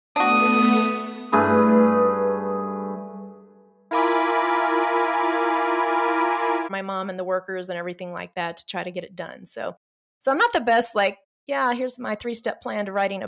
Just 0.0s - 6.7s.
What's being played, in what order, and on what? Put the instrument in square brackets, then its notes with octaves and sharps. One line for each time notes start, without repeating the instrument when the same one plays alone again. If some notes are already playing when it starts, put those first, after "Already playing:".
[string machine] A3 B3 [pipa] D4 F#4 [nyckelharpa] D#6
[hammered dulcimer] G2 A3 G#4 B4
[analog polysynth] E4 F4 A#4 G#5 B5 D6